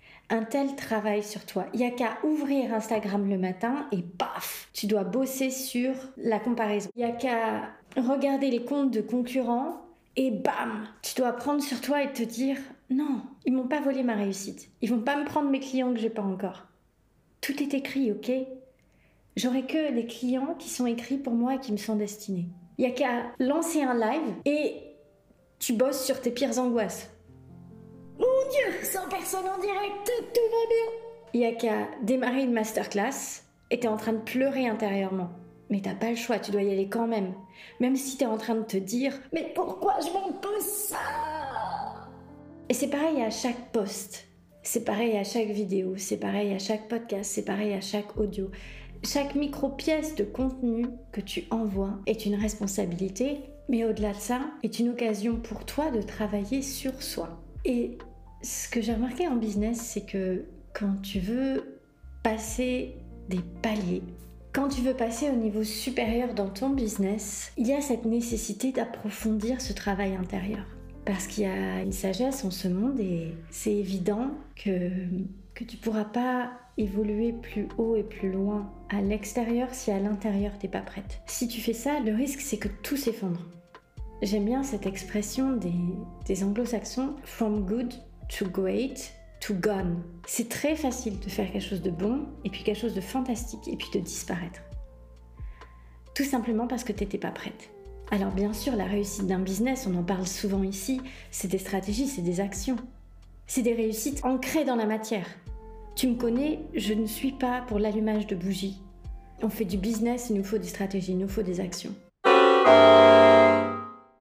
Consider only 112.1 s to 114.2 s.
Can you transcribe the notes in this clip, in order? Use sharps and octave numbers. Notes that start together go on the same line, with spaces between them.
C4 C#4 F#4 G4 A4 B4
G2 A#3 C4 G#4 E5